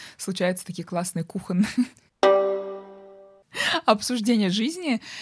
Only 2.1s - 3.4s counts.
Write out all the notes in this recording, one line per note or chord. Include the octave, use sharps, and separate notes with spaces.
G3